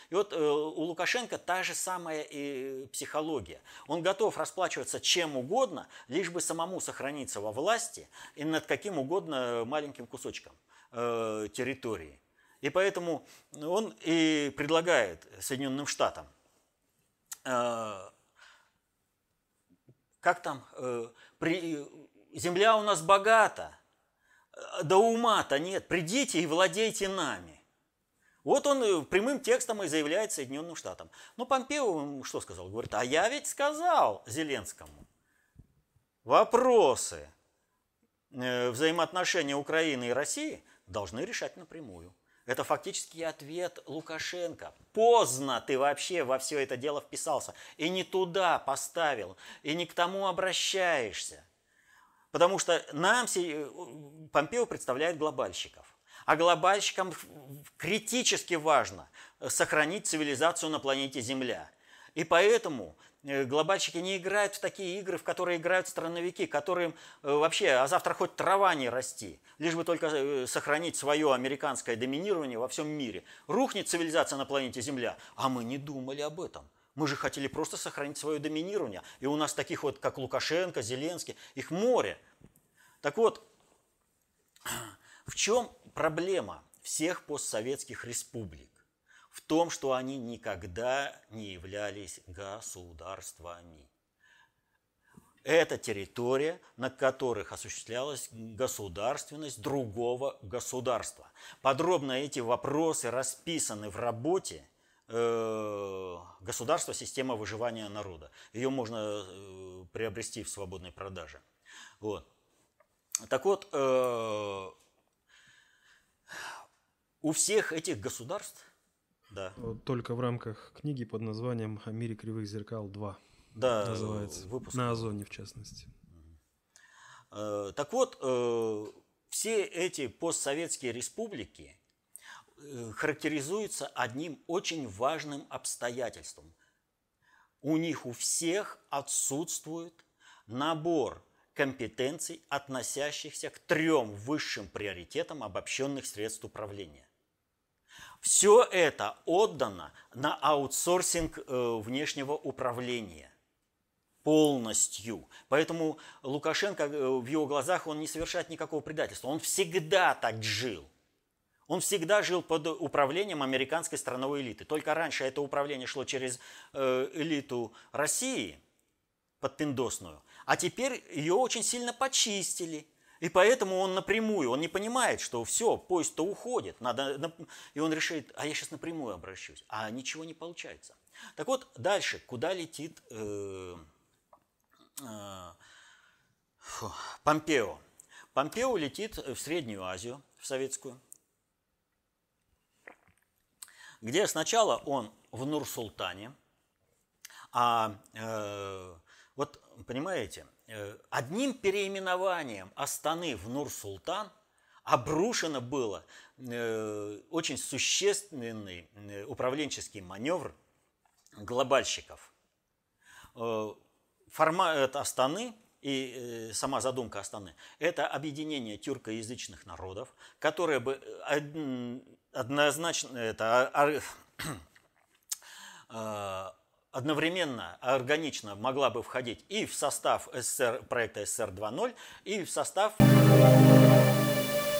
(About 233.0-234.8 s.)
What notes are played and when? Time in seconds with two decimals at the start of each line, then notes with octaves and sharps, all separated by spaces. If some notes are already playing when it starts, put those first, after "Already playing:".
Already playing: C3 D#3 G#3 C4 D5
233.62 D5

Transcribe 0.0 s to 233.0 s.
И вот э, у Лукашенко та же самая и психология. Он готов расплачиваться чем угодно, лишь бы самому сохраниться во власти и над каким угодно маленьким кусочком э, территории. И поэтому он и предлагает Соединенным Штатам, э, как там, э, при, земля у нас богата, да ума-то нет, придите и владейте нами. Вот он э, прямым текстом и заявляет Соединенным Штатам. Но Помпео что сказал? Говорит, а я ведь сказал Зеленскому. Вопросы э, взаимоотношения Украины и России должны решать напрямую. Это фактически ответ Лукашенко. Поздно ты вообще во все это дело вписался. И не туда поставил, и не к тому обращаешься. Потому что нам э, Помпео представляет глобальщиков. А глобальщикам критически важно сохранить цивилизацию на планете Земля. И поэтому э, глобальщики не играют в такие игры, в которые играют страновики, которым э, вообще, а завтра хоть трава не расти, лишь бы только сохранить свое американское доминирование во всем мире. Рухнет цивилизация на планете Земля, а мы не думали об этом. Мы же хотели просто сохранить свое доминирование. И у нас таких вот, как Лукашенко, Зеленский, их море. Так вот, в чем проблема всех постсоветских республик? В том, что они никогда не являлись государствами. Это территория, на которых осуществлялась государственность другого государства. Подробно эти вопросы расписаны в работе– Э, государство– система выживания народа. Ее можно э, приобрести в свободной продаже. Вот. Так вот, э, у всех этих государств, да. Только в рамках книги под названием «О мире кривых зеркал 2» да, называется. Выпуск. На Озоне, в частности. Так вот, все эти постсоветские республики, Э, характеризуется одним очень важным обстоятельством. У них у всех отсутствует набор компетенций, относящихся к трем высшим приоритетам обобщенных средств управления. Все это отдано на аутсорсинг э, внешнего управления полностью. Поэтому Лукашенко э, в его глазах он не совершает никакого предательства. Он всегда так жил. Он всегда жил под управлением американской страновой элиты. Только раньше это управление шло через э, элиту России, подпиндосную, а теперь ее очень сильно почистили. И поэтому он напрямую, он не понимает, что все, поезд-то уходит, надо, и он решит, а я сейчас напрямую обращусь, а ничего не получается. Так вот, дальше, куда летит э, э, фу, Помпео? Помпео летит в Среднюю Азию, в Советскую, где сначала он в Нур-Султане, а э, вот понимаете, э, одним переименованием Астаны в Нур-Султан обрушено было э, очень существенный э, управленческий маневр глобальщиков. Формат Астаны и сама задумка Астаны– это объединение тюркоязычных народов, которые бы однозначно это а, а, одновременно, органично могла бы входить и в состав СССР, проекта СССР 2.0, и в состав